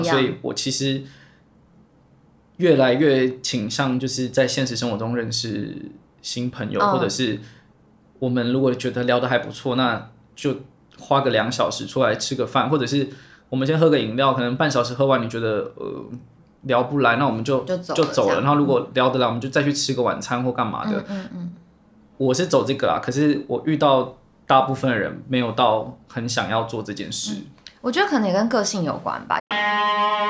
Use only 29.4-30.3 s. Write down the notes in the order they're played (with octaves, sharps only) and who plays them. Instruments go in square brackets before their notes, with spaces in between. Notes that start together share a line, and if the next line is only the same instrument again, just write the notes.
[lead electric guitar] G#3